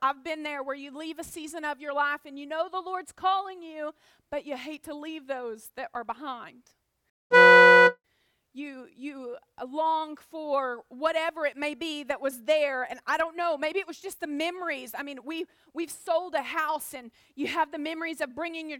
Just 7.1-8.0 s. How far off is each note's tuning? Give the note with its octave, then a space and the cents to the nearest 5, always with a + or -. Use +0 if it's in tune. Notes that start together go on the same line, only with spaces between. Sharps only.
F3 +45 B4 +0